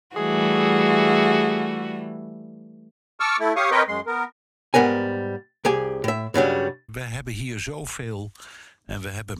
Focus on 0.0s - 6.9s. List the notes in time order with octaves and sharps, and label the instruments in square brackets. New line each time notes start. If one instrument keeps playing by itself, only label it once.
[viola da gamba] E3 G3 A3 [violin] F#4 [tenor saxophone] G#4
[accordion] A5 C#6 D6 E6 F6
A3 E4
G4 C#5 F5 C#6 D#6
C4 A#4 B4 C#5 D#5 G5
F#2 G#3 C6
B3 A#4
[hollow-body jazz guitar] G#2 G3 B3 A#4 G#5
C2 G4 G#4 G#5
A2 E5
G2 C#3 F#3 G3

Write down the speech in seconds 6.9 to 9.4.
we hebben hier zoveel. En we hebben